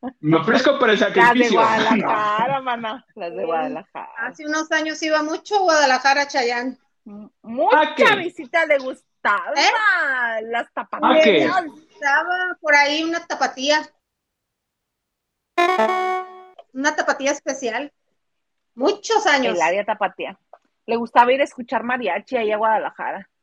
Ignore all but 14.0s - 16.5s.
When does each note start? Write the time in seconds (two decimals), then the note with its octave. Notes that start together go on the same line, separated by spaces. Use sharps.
15.58 F4
15.68 F#4
15.78 A3
15.88 F#4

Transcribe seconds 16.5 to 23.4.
una tapatía especial. Muchos años. El área tapatía. Le gustaba ir a escuchar mariachi ahí a Guadalajara.